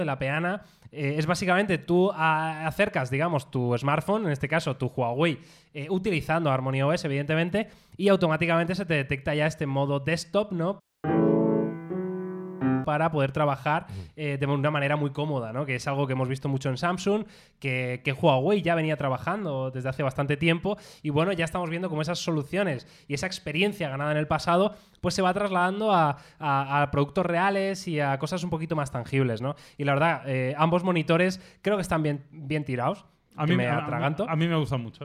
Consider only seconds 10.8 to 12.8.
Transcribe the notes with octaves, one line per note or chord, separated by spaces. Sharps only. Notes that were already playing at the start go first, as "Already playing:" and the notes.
D#3
E2 C#3 E3 F#3 A3
F#3
C3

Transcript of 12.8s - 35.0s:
Para poder trabajar eh, de una manera muy cómoda, ¿no? Que es algo que hemos visto mucho en Samsung, que, que Huawei ya venía trabajando desde hace bastante tiempo, y bueno, ya estamos viendo cómo esas soluciones y esa experiencia ganada en el pasado, pues se va trasladando a, a- a productos reales y a cosas un poquito más tangibles, ¿no? Y la verdad, eh, ambos monitores creo que están bien, bien tirados. A que mí, me atraganto. A, mí me gusta mucho.